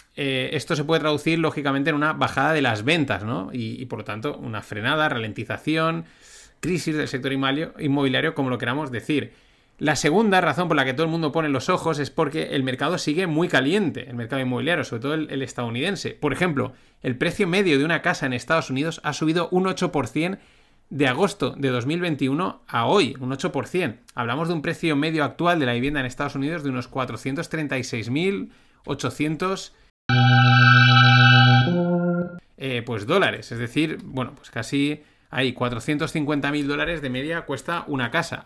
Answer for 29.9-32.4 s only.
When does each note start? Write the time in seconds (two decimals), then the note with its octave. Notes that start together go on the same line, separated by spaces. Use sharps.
30.09 B2 G5 E6 F#6
31.67 F3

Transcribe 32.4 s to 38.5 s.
eh, pues dólares. Es decir, bueno, pues casi hay 450.000 dólares de media cuesta una casa.